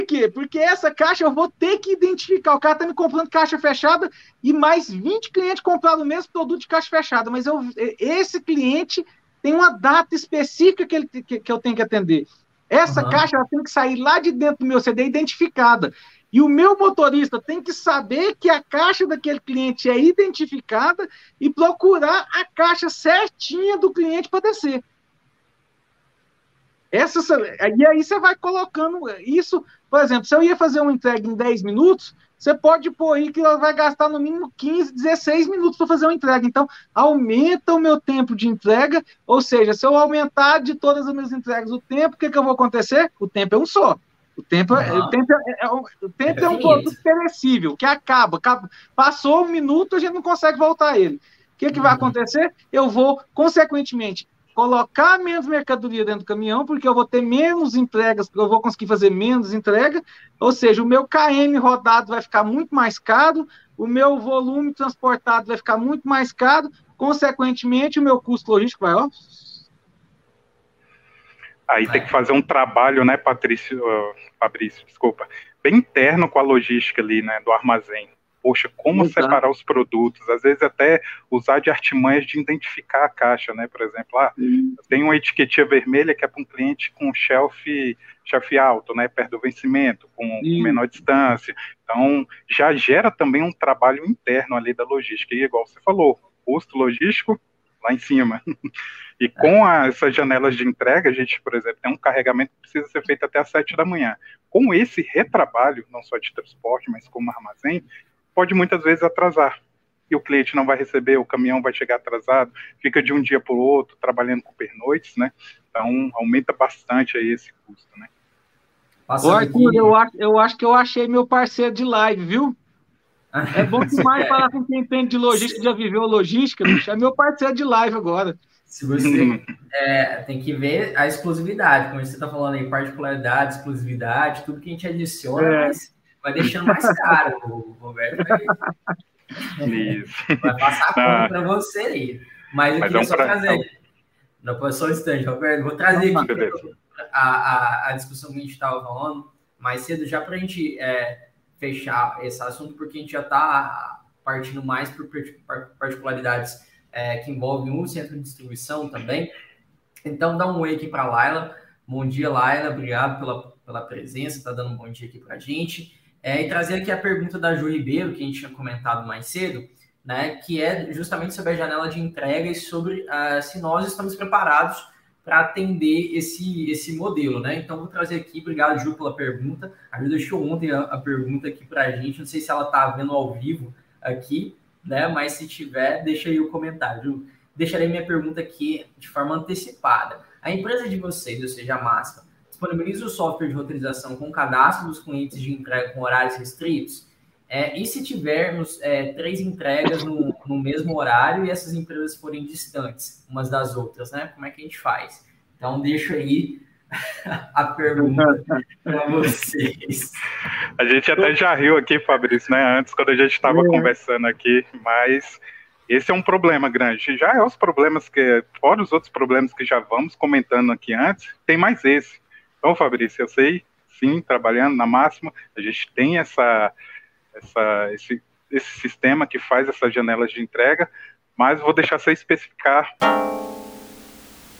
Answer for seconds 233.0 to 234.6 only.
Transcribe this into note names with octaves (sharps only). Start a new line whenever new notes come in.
G#3 A3 C4 D4 A#4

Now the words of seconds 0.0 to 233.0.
quê? Porque essa caixa eu vou ter que identificar. O cara está me comprando caixa fechada e mais 20 clientes compraram o mesmo produto de caixa fechada, mas eu, esse cliente tem uma data específica que, ele, que, que eu tenho que atender. Essa uhum. caixa ela tem que sair lá de dentro do meu CD identificada. E o meu motorista tem que saber que a caixa daquele cliente é identificada e procurar a caixa certinha do cliente para descer. Essa, e aí você vai colocando isso, por exemplo, se eu ia fazer uma entrega em 10 minutos, você pode pôr aí que ela vai gastar no mínimo 15, 16 minutos para fazer uma entrega. Então, aumenta o meu tempo de entrega, ou seja, se eu aumentar de todas as minhas entregas o tempo, o que, que eu vou acontecer? O tempo é um só. O tempo, é, o tempo, é, é, o tempo é, é um produto perecível, que acaba, acaba, Passou um minuto, a gente não consegue voltar a ele. O que, que vai uhum. acontecer? Eu vou, consequentemente, colocar menos mercadoria dentro do caminhão, porque eu vou ter menos entregas, eu vou conseguir fazer menos entrega, ou seja, o meu KM rodado vai ficar muito mais caro, o meu volume transportado vai ficar muito mais caro, consequentemente, o meu custo logístico vai, ó, Aí é. tem que fazer um trabalho, né, Patrício, uh, Fabrício, desculpa, bem interno com a logística ali, né, do armazém. Poxa, como Exato. separar os produtos? Às vezes até usar de artimanhas de identificar a caixa, né? Por exemplo, ah, tem uma etiquetinha vermelha que é para um cliente com shelf, shelf alto, né? Perto do vencimento, com, com menor distância. Então, já gera também um trabalho interno ali da logística. E igual você falou, custo logístico lá em cima. E com a, essas janelas de entrega, a gente, por exemplo, tem um carregamento que precisa ser feito até às 7 da manhã. Com esse retrabalho, não só de transporte, mas como armazém, pode muitas vezes atrasar. E o cliente não vai receber, o caminhão vai chegar atrasado, fica de um dia para o outro, trabalhando com pernoites, né? Então, aumenta bastante aí esse custo, né? Ô, Arthur, eu, eu acho que eu achei meu parceiro de live, viu? É bom demais falar com quem entende de logística, já viveu logística, bicho. É meu parceiro de live agora. Se você é, tem que ver a exclusividade, como você está falando aí, particularidade, exclusividade, tudo que a gente adiciona, é. mas vai deixando mais caro. O Roberto vai, vai passar a conta para você aí. Mas eu Mas queria é um só pra... trazer. Não, foi só um instante, Roberto. Vou trazer aqui a, a, a, discussão que a gente estava falando mais cedo, já para a gente é, fechar esse assunto, porque a gente já está partindo mais por particularidades é, que envolvem um centro de distribuição também. Então, dá um oi aqui para a Laila. Bom dia, Laila. Obrigado pela, pela presença, está dando um bom dia aqui para a gente. É, e trazer aqui a pergunta da Ju Ribeiro, que a gente tinha comentado mais cedo, né, que é justamente sobre a janela de entrega e sobre uh, se nós estamos preparados para atender esse, esse modelo, né? Então, vou trazer aqui, obrigado, Ju, pela pergunta. A Ju deixou ontem a, a pergunta aqui para a gente, não sei se ela está vendo ao vivo aqui, né? Mas se tiver, deixa aí o comentário, Ju. Deixarei minha pergunta aqui de forma antecipada. A empresa de vocês, ou seja, a Masca, disponibiliza o software de roteirização com cadastro dos clientes de entrega com horários restritos? É, e se tivermos é, três entregas no, no, mesmo horário e essas empresas forem distantes umas das outras, né? Como é que a gente faz? Então, deixo aí a pergunta para vocês. A gente até já riu aqui, Fabrício, né? Antes, quando a gente estava é. conversando aqui, mas esse é um problema grande. Já é os problemas que, fora os outros problemas que já vamos comentando aqui antes, tem mais esse. Então, Fabrício, eu sei, sim, trabalhando na máxima, a gente tem essa essa, esse, esse sistema que faz essas janelas de entrega, mas vou deixar você especificar